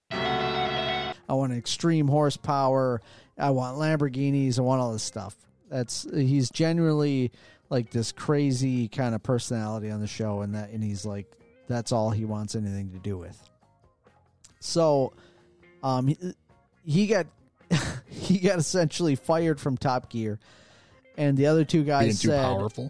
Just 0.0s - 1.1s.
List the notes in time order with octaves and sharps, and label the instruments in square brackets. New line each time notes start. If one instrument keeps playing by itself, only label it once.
[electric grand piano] C#2 C3 F#3 A3 [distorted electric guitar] E5
[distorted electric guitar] F#5
E5
F#5
E5
E5
F#5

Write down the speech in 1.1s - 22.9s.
I want extreme horsepower. I want Lamborghinis. I want all this stuff. That's he's genuinely like this crazy kind of personality on the show, and that and he's like that's all he wants anything to do with. So, um, he, he got he got essentially fired from Top Gear, and the other two guys Being said?